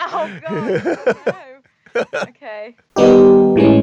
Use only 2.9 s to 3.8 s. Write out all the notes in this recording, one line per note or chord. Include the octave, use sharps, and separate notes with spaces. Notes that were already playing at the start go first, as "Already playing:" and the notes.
D#3 G3 B3 D#4 G4
A2 E3 G#3 C#4